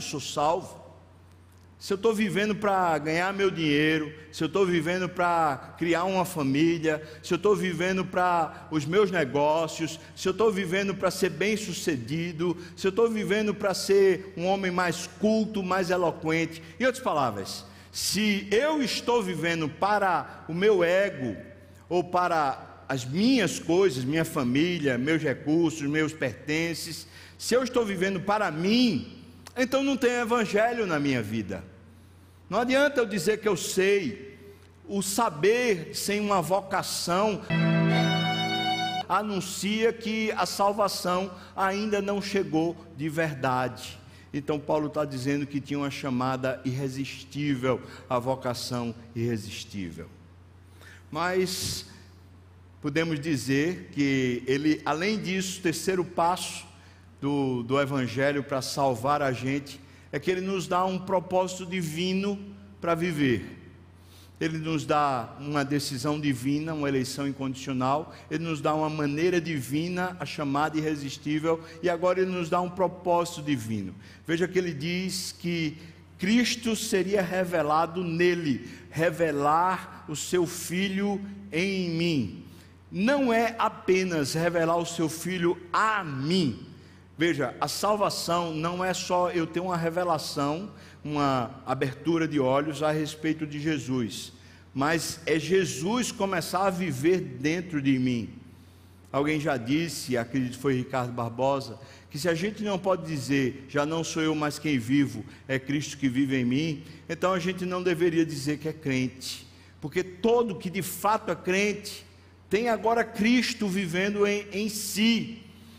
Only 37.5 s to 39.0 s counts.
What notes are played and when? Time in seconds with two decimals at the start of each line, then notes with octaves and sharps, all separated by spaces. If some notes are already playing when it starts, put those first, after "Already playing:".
Already playing: A2 E3 G3 E5
37.91 F#5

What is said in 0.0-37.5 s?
sou salvo? Se eu estou vivendo para ganhar meu dinheiro, se eu estou vivendo para criar uma família, se eu estou vivendo para os meus negócios, se eu estou vivendo para ser bem sucedido, se eu estou vivendo para ser um homem mais culto, mais eloquente. Em outras palavras, se eu estou vivendo para o meu ego ou para as minhas coisas, minha família, meus recursos, meus pertences, se eu estou vivendo para mim, então não tem evangelho na minha vida. Não adianta eu dizer que eu sei. o saber sem uma vocação